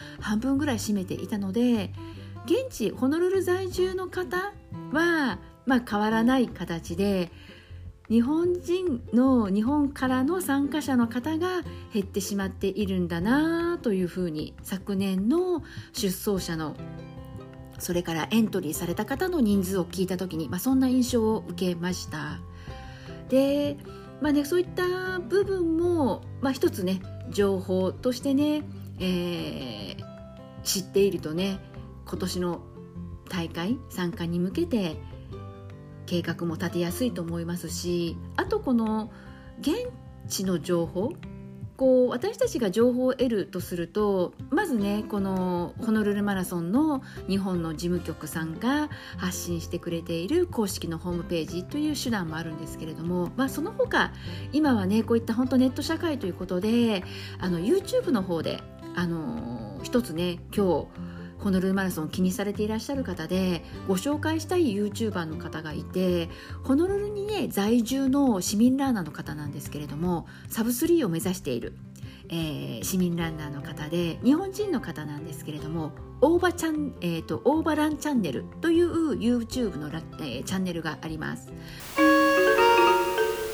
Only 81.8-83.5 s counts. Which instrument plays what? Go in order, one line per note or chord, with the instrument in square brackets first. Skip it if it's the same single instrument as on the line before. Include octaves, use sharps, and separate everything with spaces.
[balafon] D#4 [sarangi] C#5
[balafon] F#4
A4
[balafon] F#4 [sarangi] A#4
[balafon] F4
F#4
A4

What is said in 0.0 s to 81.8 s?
半分ぐらい占めていたので現地ホノルル在住の方は、まあ、変わらない形で日本人の日本からの参加者の方が減ってしまっているんだなというふうに昨年の出走者のそれからエントリーされた方の人数を聞いた時に、まあ、そんな印象を受けました。で、まあね、そういった部分も、まあ、一つね情報としてね、えー、知っているとね今年の大会参加に向けて計画も立てやすいと思いますしあとこの現地の情報こう私たちが情報を得るとするとまずねこのホノルルマラソンの日本の事務局さんが発信してくれている公式のホームページという手段もあるんですけれども、まあ、その他今はねこういった本当ネット社会ということで あの YouTube の方で あの一つね今日ホノルルマラソン気にされていらっしゃる方でご紹介したい YouTuber の方がいて ホノルルにね在住の市民ランナーの方なんですけれどもサブ3を目指している、えー、市民ランナーの方で日本人の方なんですけれどもオーバチャン、えーと、オーバランチャンネルという YouTube のラ、えー、チャンネルがあります。